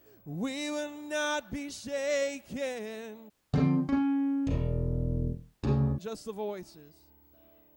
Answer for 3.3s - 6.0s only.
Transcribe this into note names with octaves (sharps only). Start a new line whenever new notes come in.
D3 F3 C4
C#4
E1
D2 C#3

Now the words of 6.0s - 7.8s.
Just the voices.